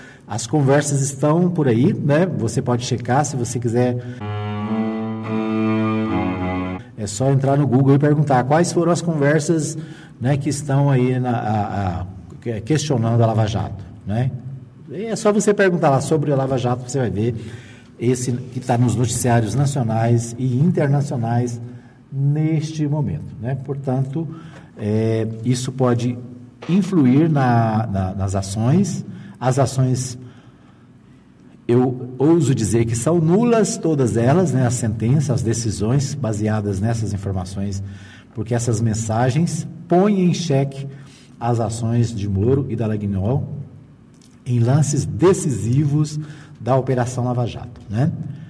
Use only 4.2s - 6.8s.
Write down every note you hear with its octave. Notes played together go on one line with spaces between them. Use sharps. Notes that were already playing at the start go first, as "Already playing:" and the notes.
Already playing: G#2
A2
A2
F#2
F#2